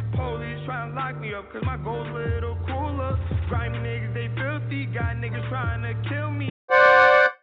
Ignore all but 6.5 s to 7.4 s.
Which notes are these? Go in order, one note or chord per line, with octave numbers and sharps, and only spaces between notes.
C5 D5 F#5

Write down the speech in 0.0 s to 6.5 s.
Police trying to lock me up, cause my goal's a little cooler. Grimy niggas, they filthy. Got niggas trying to kill me.